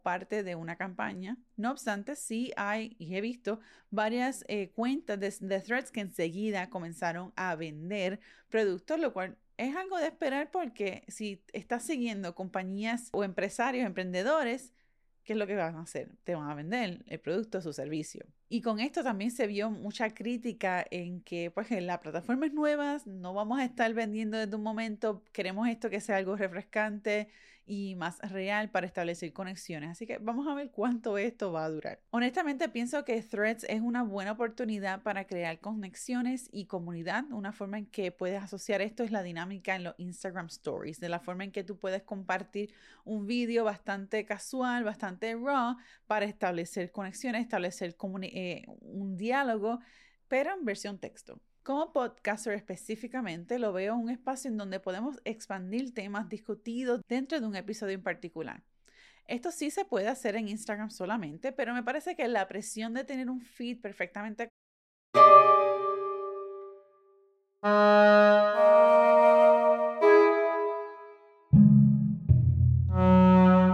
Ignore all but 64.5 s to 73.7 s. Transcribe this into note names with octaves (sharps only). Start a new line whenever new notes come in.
G4 G#4 D5 D#5 G#5
G#3
A#3 D#5
E4 G#4
C#3 E3 G#3
F2 B2
F#3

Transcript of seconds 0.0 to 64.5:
parte de una campaña. No obstante, sí hay, y he visto varias eh, cuentas de, de threads que enseguida comenzaron a vender productos, lo cual es algo de esperar porque si estás siguiendo compañías o empresarios, emprendedores, ¿qué es lo que van a hacer? Te van a vender el producto o su servicio. Y con esto también se vio mucha crítica en que, pues, en las plataformas nuevas no vamos a estar vendiendo desde un momento, queremos esto que sea algo refrescante y más real para establecer conexiones. Así que vamos a ver cuánto esto va a durar. Honestamente, pienso que Threads es una buena oportunidad para crear conexiones y comunidad. Una forma en que puedes asociar esto es la dinámica en los Instagram Stories, de la forma en que tú puedes compartir un vídeo bastante casual, bastante raw, para establecer conexiones, establecer eh, un diálogo, pero en versión texto. Como podcaster específicamente, lo veo un espacio en donde podemos expandir temas discutidos dentro de un episodio en particular. Esto sí se puede hacer en Instagram solamente, pero me parece que la presión de tener un feed perfectamente